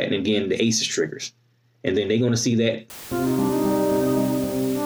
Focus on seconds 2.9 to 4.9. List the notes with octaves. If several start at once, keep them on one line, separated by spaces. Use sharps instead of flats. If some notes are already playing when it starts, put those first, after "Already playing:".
C3 F4
D#4
G3 D4
D#4
G3
C3
G3
C3
D4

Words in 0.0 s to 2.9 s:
And again, the ACEs triggers. And then they're going to see that.